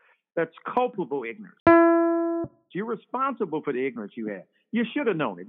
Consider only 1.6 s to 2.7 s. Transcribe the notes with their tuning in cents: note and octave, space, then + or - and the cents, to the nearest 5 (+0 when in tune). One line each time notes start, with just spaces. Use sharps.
E4 +30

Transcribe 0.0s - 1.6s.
That's culpable ignorance.